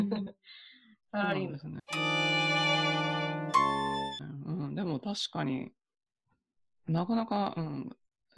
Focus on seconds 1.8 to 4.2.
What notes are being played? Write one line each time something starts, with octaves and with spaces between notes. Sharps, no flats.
D#3 F3 D4 D5 G#5 D#6
C#2 A5 C6 C#6 A6